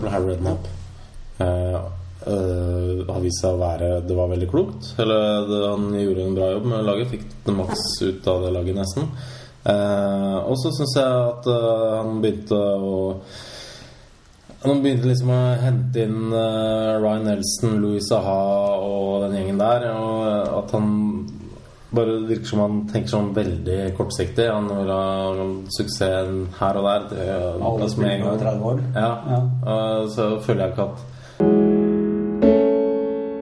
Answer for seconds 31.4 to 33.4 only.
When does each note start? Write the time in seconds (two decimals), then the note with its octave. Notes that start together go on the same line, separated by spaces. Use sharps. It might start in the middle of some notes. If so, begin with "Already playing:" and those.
Already playing: E3 F#3 G#3
32.42 A3 C#4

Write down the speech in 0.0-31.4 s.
Harry Redknapp eh, eh, har vist seg å være Det var veldig klokt. Eller det, han gjorde en bra jobb med laget. Fikk det maks ut av det laget, nesten. Eh, og så syns jeg at eh, han begynte å han begynte liksom å hente inn uh, Ryan Nelson, Louis Aha og den gjengen der. Og at han bare virker som han tenker sånn veldig kortsiktig. Han vil ha suksessen her og der. Det, Alle det som gang. 30 år. Ja. Ja. Så føler jeg ikke at,